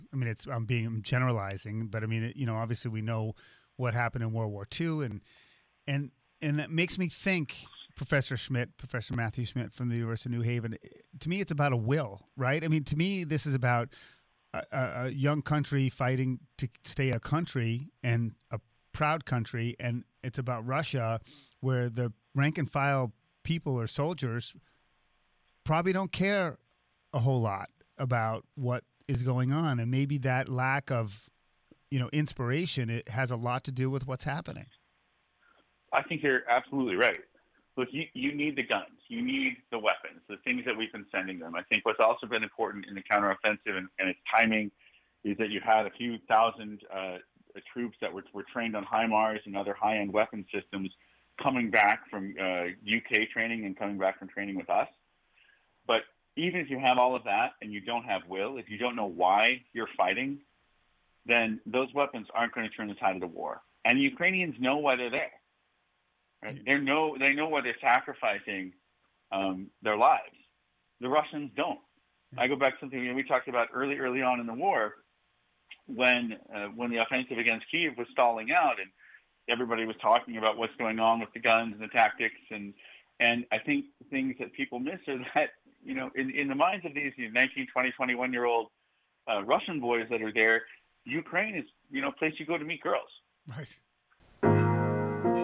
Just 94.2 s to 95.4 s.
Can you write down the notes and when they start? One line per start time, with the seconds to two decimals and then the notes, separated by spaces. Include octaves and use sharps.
94.43 G#2 D#3 A#3 F4
95.24 F3 A#3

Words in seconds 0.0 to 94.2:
I mean, it's I'm being generalizing, but I mean, you know, obviously we know what happened in World War II, and and and that makes me think. Professor Schmidt, Professor Matthew Schmidt from the University of New Haven. To me, it's about a will, right? I mean, to me, this is about a, a young country fighting to stay a country and a proud country, and it's about Russia, where the rank and file people or soldiers probably don't care a whole lot about what is going on, and maybe that lack of you know inspiration it has a lot to do with what's happening. I think you're absolutely right. Look, you, you need the guns, you need the weapons, the things that we've been sending them. I think what's also been important in the counteroffensive and, and its timing is that you had a few thousand uh, troops that were, were trained on HIMARS and other high-end weapon systems coming back from uh, UK training and coming back from training with us. But even if you have all of that and you don't have will, if you don't know why you're fighting, then those weapons aren't going to turn the tide of the war. And the Ukrainians know why they're there. Right? They know they know why they're sacrificing um, their lives. The Russians don't. I go back to something we talked about early, early on in the war, when uh, when the offensive against Kiev was stalling out, and everybody was talking about what's going on with the guns and the tactics, and and I think things that people miss are that you know in in the minds of these you know, 19, 20, 21 year old uh, Russian boys that are there, Ukraine is you know a place you go to meet girls. Right.